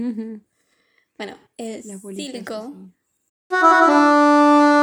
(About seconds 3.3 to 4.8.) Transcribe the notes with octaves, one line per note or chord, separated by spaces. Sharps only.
F#4
E4
F#4
E4
D4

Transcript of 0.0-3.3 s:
Bueno, el La polilla Silco, asesina.